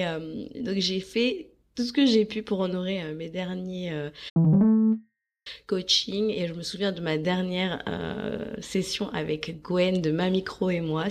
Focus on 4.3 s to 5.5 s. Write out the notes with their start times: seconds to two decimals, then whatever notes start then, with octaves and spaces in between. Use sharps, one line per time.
4.36 E3
4.44 D#3
4.53 G3
4.61 A3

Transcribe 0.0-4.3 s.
Et euh, donc j'ai fait tout ce que j'ai pu pour honorer euh, mes derniers euh,